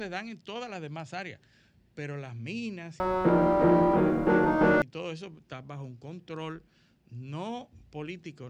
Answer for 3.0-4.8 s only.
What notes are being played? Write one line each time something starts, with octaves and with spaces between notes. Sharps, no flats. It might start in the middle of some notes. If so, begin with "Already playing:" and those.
Already playing: F#3
F3 G3 A#3 D#4
F3 A#3 D#4
D#3 F#3 A#3
D#3 F#3 A#3 D4
D#4
D#3 F#3 A#3 D4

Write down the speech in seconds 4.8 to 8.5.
y todo eso está bajo un control no político,